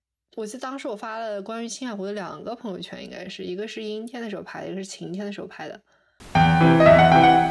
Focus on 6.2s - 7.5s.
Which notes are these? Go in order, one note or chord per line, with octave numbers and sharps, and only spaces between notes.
E2 G5
C3 E3
D#5
E2 E5
F#5
C3 E3 G5
F#5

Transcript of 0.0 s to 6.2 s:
我记得当时我发了关于青海湖的两个朋友圈，应该是一个是阴天的时候拍的，一个是晴天的时候拍的。